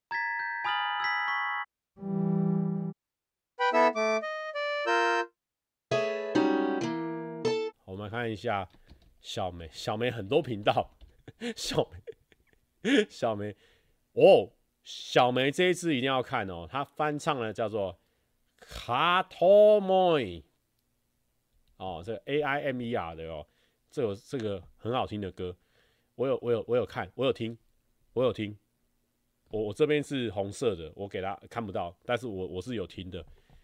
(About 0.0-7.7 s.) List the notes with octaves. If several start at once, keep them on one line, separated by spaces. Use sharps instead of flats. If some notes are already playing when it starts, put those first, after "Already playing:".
A#5 G#6 A6 B6
G6
G#5 B5 D#6 F6 A6 F#7
E6 G#6 B6
C#6 B6
E3 G3
B4 G5 B5
B3 E4 A4 E5 E6
A3 D6
D#5
D5
F4 A#4 E6 G6
A3 G#4 A4 B4 C#5 E5
G3 G#3 C#4 D#4 F#4
E3 A#3
A4 A5